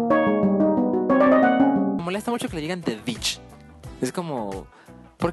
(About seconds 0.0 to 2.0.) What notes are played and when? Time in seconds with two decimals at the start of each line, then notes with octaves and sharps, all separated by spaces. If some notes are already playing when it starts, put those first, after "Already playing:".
Already playing: A#3
0.10 D#4 C#5
0.27 G#3
0.43 G3
0.60 D#4
0.77 B3
0.93 F#4
1.10 C4 C#5
1.20 D5
1.26 C4
1.32 D#5
1.42 A#3 F#5
1.60 C#4
1.76 G3